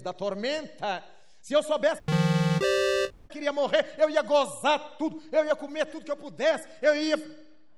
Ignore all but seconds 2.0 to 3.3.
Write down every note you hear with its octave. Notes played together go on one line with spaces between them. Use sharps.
D#3 F3
G4 C5 D5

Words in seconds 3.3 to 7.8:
que iria morrer, eu ia gozar tudo, eu ia comer tudo que eu pudesse, eu ia.